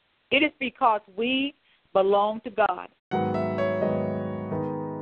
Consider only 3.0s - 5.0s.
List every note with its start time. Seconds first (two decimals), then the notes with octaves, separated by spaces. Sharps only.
3.11 G#2 D#3 F#3 B3 F#5
3.34 E5
3.58 C#5
3.81 G#2 D#3 F#3 B3 D#5
4.51 D#3 G#3 B3 D#4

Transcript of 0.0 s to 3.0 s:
It is because we belong to God.